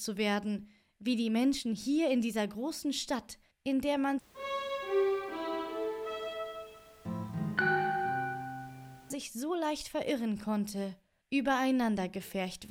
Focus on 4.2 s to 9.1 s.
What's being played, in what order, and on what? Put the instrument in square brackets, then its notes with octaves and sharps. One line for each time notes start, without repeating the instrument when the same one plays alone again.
[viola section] C#5
G4
E4
A4
E5
[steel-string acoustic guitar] A2 F3 E4
D#3 G#3
[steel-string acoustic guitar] F#4 G#5 [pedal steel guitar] G5 F#6
[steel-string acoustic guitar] C3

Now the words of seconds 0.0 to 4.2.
zu werden, wie die Menschen hier in dieser großen Stadt in der man